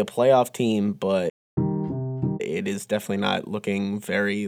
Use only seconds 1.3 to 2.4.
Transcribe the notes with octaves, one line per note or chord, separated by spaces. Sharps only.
D#3 G3
C3
D#3 G3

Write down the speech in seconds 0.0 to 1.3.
playoff team, but